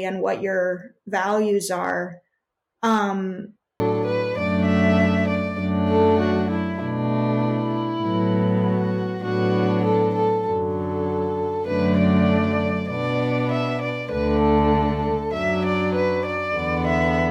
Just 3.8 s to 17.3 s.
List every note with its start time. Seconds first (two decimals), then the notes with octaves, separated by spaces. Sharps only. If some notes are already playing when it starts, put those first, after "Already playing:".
Already playing: A2 F#3 D4 A4
4.06 B4
4.36 F#2 F#3 A3 D4 D5
4.66 E5
5.28 D5
5.58 F#2 F#3 A3 D4
5.88 A4
6.19 F#4
6.49 E4
6.80 B2 A3 D4
7.41 E4
8.02 A2 F#3 B3
8.62 F#4
9.23 A2 F#3 B3 D4 F#4
9.84 A4
10.15 A4
10.46 F#2 D3 F#3
10.76 A4
11.67 F#2 D3 F#3 A3 D4 B4
11.98 D5
12.89 B2 B3 D4 D5
13.51 E5
13.81 D5
14.11 D2 D3 A3 D4 B4
14.42 A4
15.33 F#2 F#3 D4 E5
15.64 D5
15.95 B4
16.25 D5
16.56 E2 D3 B3
16.86 E5